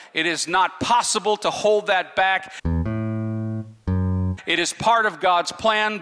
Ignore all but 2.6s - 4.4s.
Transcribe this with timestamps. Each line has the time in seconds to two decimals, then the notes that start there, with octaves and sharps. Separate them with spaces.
2.65 E2
2.86 A2
3.88 F#2